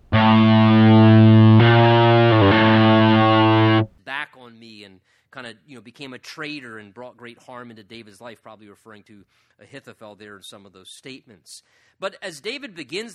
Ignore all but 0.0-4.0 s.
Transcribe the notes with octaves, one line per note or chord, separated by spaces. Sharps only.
A2
A#2
A2
G2
A2